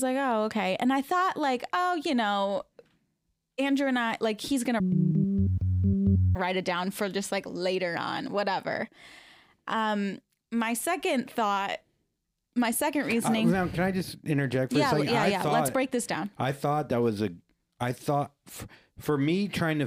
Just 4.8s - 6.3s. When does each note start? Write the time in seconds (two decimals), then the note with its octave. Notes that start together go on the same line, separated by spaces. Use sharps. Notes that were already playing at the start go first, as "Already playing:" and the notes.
Already playing: F#3
4.92 D#3
5.15 G3
5.38 F#2
5.61 F#2
5.84 G3
6.07 F#2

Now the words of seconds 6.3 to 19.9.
write it down for just like later on, whatever. Um, my second thought, my second Uh, reasoning. now, can I just interject for yeah, a second? yeah, I yeah. Thought, Let's break this down. I thought that was a. I thought f- for me trying to